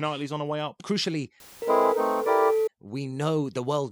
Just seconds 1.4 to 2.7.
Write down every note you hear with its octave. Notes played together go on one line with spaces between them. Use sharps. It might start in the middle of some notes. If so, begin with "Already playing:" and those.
A#4
G#3 C4 E4 G#4 A4 B4
A3 C4 D#4
E4 G4 A4 A#4 D5
A4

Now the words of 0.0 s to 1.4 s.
Knightley's on the way up. crucially,